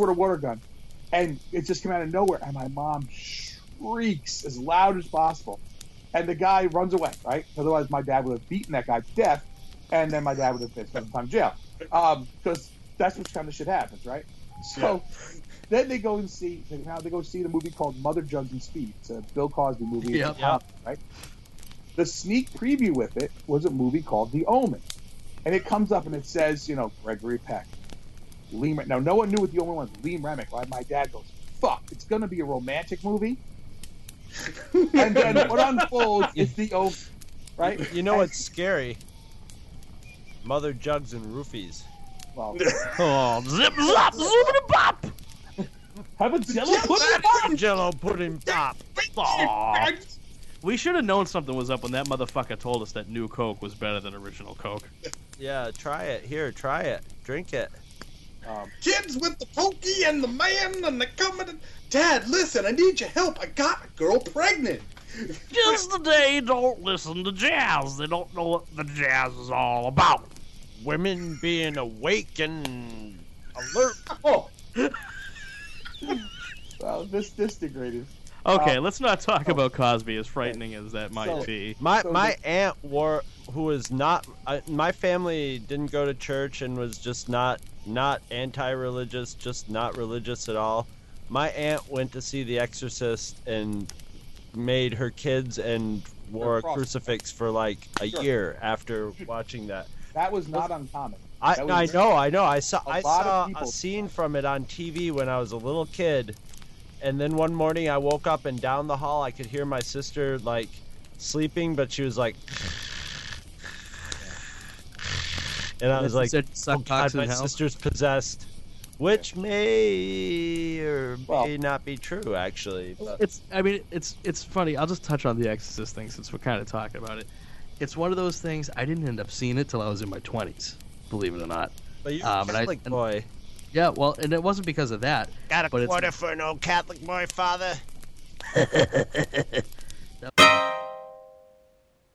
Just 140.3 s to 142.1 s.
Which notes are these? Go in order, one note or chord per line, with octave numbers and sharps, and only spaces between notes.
C5 D#5 E5 G5 A#5